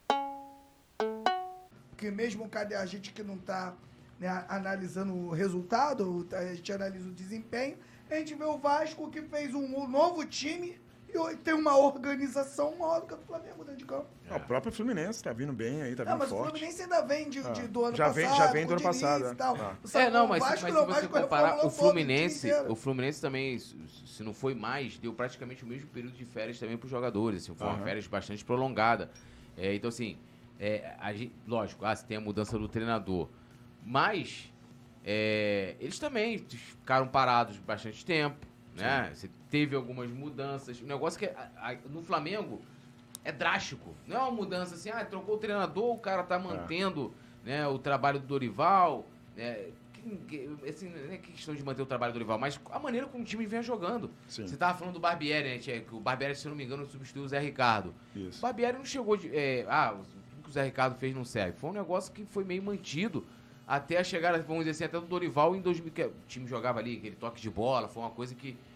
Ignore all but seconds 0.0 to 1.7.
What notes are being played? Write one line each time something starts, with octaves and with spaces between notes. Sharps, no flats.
C#4
A3
F#4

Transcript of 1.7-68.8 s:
porque mesmo a gente que não está analisando o resultado, a gente analisa o desempenho, a gente vê o Vasco que fez um novo time e tem uma organização maior do que a do Flamengo dentro de campo. Ah, O próprio Fluminense tá vindo bem aí, tá Não, vindo mas o forte. Fluminense ainda vem de, de- Ah, do ano já passado. vem- já vem do o ano passado, Diniz é. tal. Ah. O É, não, mas, se- Vasco mas se você comparar, o Fluminense, o Fluminense também, se não foi mais, deu praticamente o mesmo período de férias também para os jogadores. Assim, foi uma Aham. férias bastante prolongada. É, então, assim, é, a gente, lógico, ah, se tem a mudança do treinador. Mas é, eles também ficaram parados bastante tempo. Né? Você teve algumas mudanças. O negócio que é, a- a- no Flamengo é drástico. Não é uma mudança assim, ah, trocou o treinador, o cara É. tá mantendo né, o trabalho do Dorival. né, assim, não é questão de manter o trabalho do Dorival, mas a maneira como o time vem jogando. Sim. Você tava falando do Barbieri, né? Que o Barbieri, se não me engano, substituiu o Zé Ricardo. O Isso. Barbieri não chegou de. é, ah, o que o Zé Ricardo fez não serve. Foi um negócio que foi meio mantido até a chegada, vamos dizer assim, até do Dorival em 2000. que O time jogava ali, aquele toque de bola, foi uma coisa que